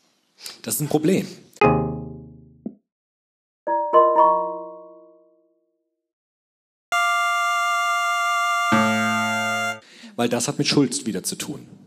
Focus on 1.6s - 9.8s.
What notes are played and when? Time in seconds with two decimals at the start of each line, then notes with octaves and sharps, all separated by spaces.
1.61 D#2 C3 G4 G#4
3.67 E4 D5
3.93 F4 A#4 D#5 C6
4.16 E4 D#5 B5 C#6
6.92 F5 D6
8.72 A2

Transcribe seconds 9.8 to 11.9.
weil das hat mit Schuld wieder zu tun.